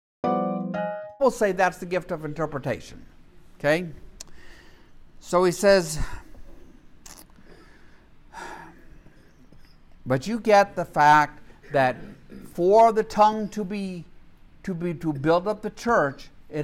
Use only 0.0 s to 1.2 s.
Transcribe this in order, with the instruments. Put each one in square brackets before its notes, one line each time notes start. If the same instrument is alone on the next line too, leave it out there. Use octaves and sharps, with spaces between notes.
[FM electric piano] F3 G3 C5 [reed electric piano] B3 E4 [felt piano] D5 F#5 D6
[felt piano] D#5 G#5 [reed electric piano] F6 F#6